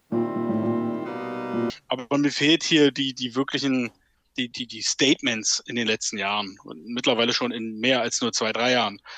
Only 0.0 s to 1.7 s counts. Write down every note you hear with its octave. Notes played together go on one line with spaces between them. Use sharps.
A#2 D#3 G3 C4 E4
A#2
A2
A#2
B2 G3 A#3 D#4
A#2